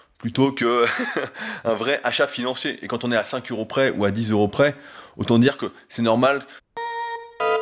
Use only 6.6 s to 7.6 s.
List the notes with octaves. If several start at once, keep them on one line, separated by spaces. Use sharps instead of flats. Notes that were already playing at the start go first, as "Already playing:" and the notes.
A#4
A4 B4 D#5 F5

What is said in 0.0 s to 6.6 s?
plutôt que un vrai achat financier. Et quand on est à 5 euros près ou à 10 euros près, autant dire que c'est normal,